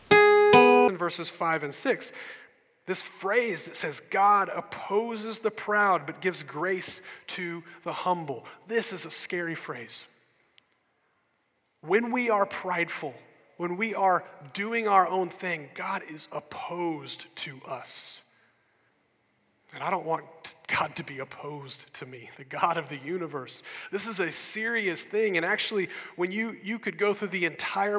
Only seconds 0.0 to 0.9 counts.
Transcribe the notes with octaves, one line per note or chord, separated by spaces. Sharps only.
G#4
B3